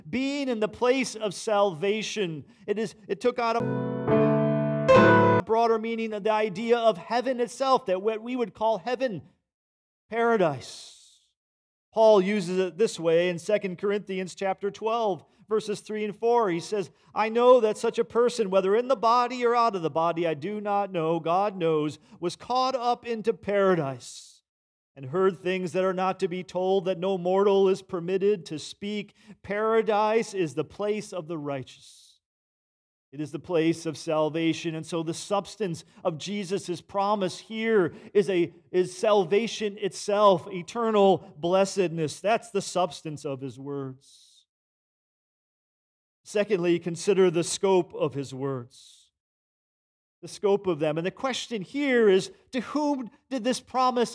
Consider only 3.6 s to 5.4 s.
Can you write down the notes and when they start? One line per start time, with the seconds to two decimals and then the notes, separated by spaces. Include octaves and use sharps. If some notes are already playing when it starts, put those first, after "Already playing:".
Already playing: C3 F#3 A3 B4
4.08 D3 A3
4.88 C5
4.95 A2 F#3 A3 B4